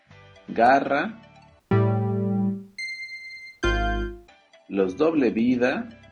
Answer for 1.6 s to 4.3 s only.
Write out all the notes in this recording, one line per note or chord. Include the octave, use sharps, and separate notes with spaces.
A2 G3
C7
G#1 F4 G6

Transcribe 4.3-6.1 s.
Los Doble Vida.